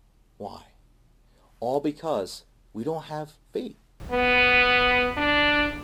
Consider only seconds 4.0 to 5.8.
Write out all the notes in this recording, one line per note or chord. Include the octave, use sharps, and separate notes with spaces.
B3
D4